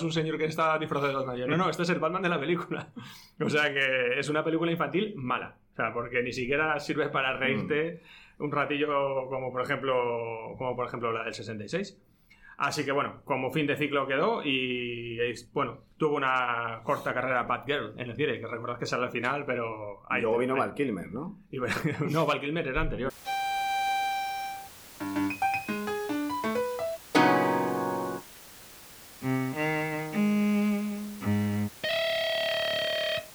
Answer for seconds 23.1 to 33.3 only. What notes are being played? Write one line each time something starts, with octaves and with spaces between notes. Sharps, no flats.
G5
G2
G2
D#7
G5
D#7
G#3
G#4
D4
B5
A3
B4
E5
A#2 C#3 F#3 B3 C#4 D#4
C3
D#3
G#3
G#2
D#5 E5